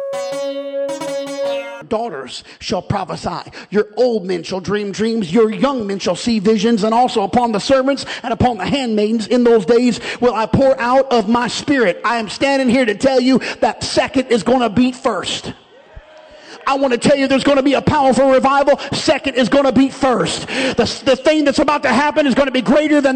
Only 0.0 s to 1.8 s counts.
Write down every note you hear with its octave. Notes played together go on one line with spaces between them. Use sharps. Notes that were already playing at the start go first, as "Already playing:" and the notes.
Already playing: C#5
B3
C#4
D#4 C#5
D#4
C#4
C#4
A#3